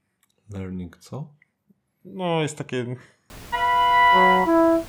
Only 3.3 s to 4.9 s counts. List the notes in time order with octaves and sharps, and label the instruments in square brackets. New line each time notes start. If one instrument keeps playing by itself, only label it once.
[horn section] B4 F5 B5
[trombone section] F#3
E4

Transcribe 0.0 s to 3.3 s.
Learning co? No jest takie,